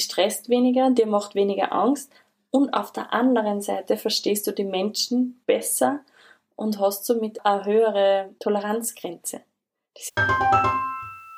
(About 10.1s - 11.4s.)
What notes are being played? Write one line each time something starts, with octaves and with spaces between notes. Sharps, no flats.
G6
C6
G5
E6
C6